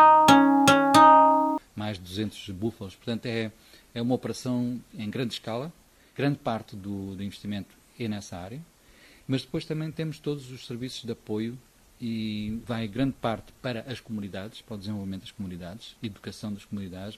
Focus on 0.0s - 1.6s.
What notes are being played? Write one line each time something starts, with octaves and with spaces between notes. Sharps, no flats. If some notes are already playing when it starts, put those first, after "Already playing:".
Already playing: D#4
C#4
C#4
D#4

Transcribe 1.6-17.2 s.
mais 200 búfalos. Portanto, é, é uma operação em grande escala. Grande parte do, do investimento é nessa área. Mas depois também temos todos os serviços de apoio e vai grande parte para as comunidades, para o desenvolvimento das comunidades, educação das comunidades,